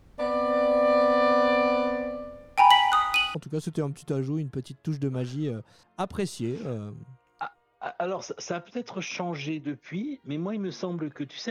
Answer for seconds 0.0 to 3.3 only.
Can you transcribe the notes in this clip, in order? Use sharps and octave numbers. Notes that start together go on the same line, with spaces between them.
B3 C4 D5
G5 G#5 A#5 B5
B6 F#7
D#6 F#6
D#7 F#7